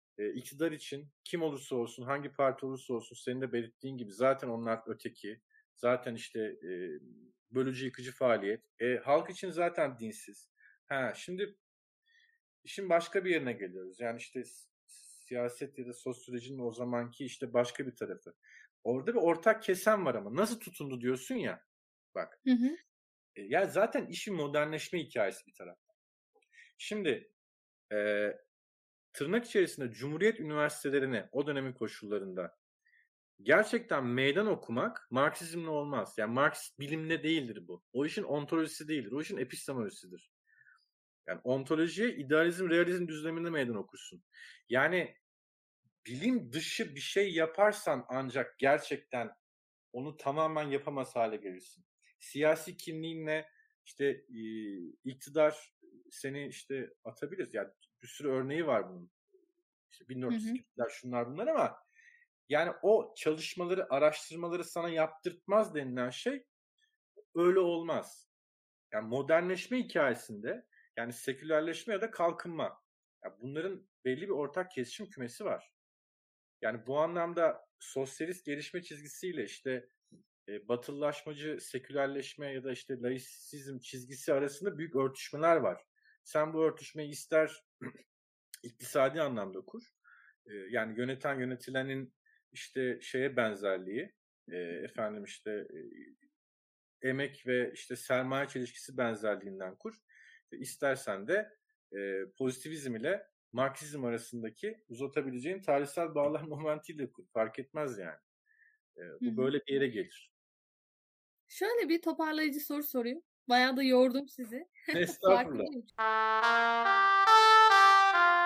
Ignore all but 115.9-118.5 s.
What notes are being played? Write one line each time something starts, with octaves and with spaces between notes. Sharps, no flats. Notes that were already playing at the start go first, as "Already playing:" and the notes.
A3
A#3
G4
A4
G4
F4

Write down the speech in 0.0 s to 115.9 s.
e, iktidar için kim olursa olsun, hangi parti olursa olsun senin de belirttiğin gibi zaten onlar öteki. Zaten işte e, bölücü yıkıcı faaliyet. E, halk için zaten dinsiz. Ha, şimdi işin başka bir yerine geliyoruz. Yani işte siyaset ya da sosyolojinin o zamanki işte başka bir tarafı. Orada bir ortak kesen var ama nasıl tutundu diyorsun ya. Bak. Hı hı. E, ya zaten işin modernleşme hikayesi bir taraftan. Şimdi e, tırnak içerisinde Cumhuriyet Üniversitelerini o dönemin koşullarında gerçekten meydan okumak Marksizmle olmaz. Yani Marksist bilimle değildir bu. O işin ontolojisi değildir. O işin epistemolojisidir. Yani ontolojiye idealizm, realizm düzleminde meydan okursun. Yani bilim dışı bir şey yaparsan ancak gerçekten onu tamamen yapamaz hale gelirsin. Siyasi kimliğinle işte e, iktidar seni işte atabilir. Yani bir sürü örneği var bunun. İşte 1400'ler şunlar bunlar ama yani o çalışmaları, araştırmaları sana yaptırtmaz denilen şey öyle olmaz. Yani modernleşme hikayesinde yani sekülerleşme ya da kalkınma. Yani bunların belli bir ortak kesişim kümesi var. Yani bu anlamda sosyalist gelişme çizgisiyle işte e, batılılaşmacı sekülerleşme ya da işte laisizm çizgisi arasında büyük örtüşmeler var. Sen bu örtüşmeyi ister iktisadi anlamda kur. E, yani yöneten yönetilenin işte şeye benzerliği, e, efendim işte e, emek ve işte sermaye çelişkisi benzerliğinden kur. İstersen de e, pozitivizm ile Marksizm arasındaki uzatabileceğin tarihsel bağlam momentiyle. Fark etmez yani. E, bu Hı-hı. böyle bir yere gelir. Şöyle bir toparlayıcı soru sorayım. Bayağı da yordum sizi. Estağfurullah.